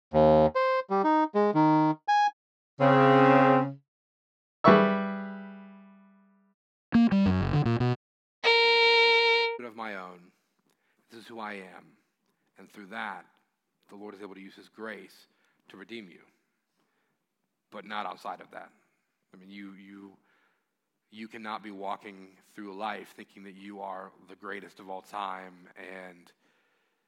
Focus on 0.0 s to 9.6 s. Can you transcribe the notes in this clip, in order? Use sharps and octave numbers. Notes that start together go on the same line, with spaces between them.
D#2
C5
G3
D#4
G#3
D#3
G#5
C#3 C4
G3 G#4 B4 E5 C#6 E6
A#3
G3
F#2
F#1
D3
A#2
B2
A#4